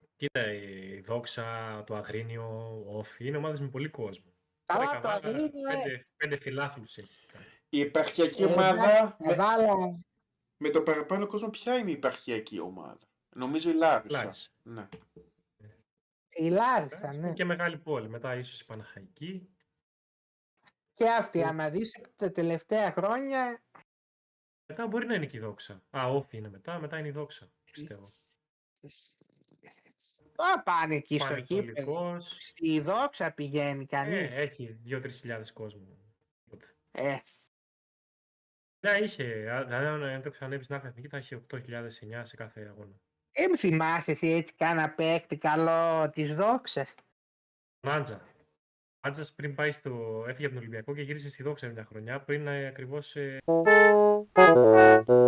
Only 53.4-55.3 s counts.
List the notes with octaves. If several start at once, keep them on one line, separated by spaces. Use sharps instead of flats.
E3
G#3 A4
F#3 G#4
E3
B2
A2
F#4
B2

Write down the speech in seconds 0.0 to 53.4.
κοίτα, η Δόξα, το Αγρίνιο, ο Όφη είναι ομάδες με πολύ κόσμο. Καλά, Τώρα η το Καβάλα, Αγρίνιο, ε. Πέντε, πέντε φιλάθλους έχει. Η επαρχιακή Ε, ομάδα με, Καβάλα, με το παραπάνω κόσμο, ποια είναι η επαρχιακή ομάδα; Νομίζω η Λάρισα. Λάρισα. Ναι. η Λάρισα, ναι. Είναι και μεγάλη πόλη. Μετά ίσως η Παναχαϊκή. Και αυτή, άμα δεις τα τελευταία χρόνια, Μετά μπορεί να είναι και η Δόξα. Α, Όφη είναι μετά. Μετά είναι η Δόξα, πιστεύω. τώρα πάνε εκεί στο κήπεδο. Πανετολικός. Στη δόξα πηγαίνει κανείς. Ε, έχει 2-3 χιλιάδες κόσμο. Ε, Ναι, είχε. α, Δηλαδή, αν το ξανέβει στην άλλη εθνική, θα είχε 8.000-9 σε κάθε αγώνα. δεν θυμάσαι εσύ έτσι κάνα παίκτη καλό της δόξας. Μάντζα. Μάντζας πριν πάει στο. έφυγε από τον Ολυμπιακό και γύρισε στη Δόξα μια χρονιά πριν ακριβώς